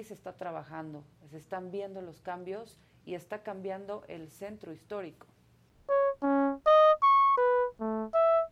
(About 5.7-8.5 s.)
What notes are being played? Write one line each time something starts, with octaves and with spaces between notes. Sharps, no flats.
C#5
C#4
D#5
C#6
B4
A3
E5